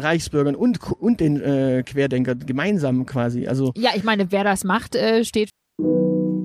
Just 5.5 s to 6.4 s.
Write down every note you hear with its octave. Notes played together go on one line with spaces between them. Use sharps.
D#3 F#3 B3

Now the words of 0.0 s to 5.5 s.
Reichsbürgern und, und den äh, Querdenkern gemeinsam quasi. Also Ja, ich meine, wer das macht, äh, steht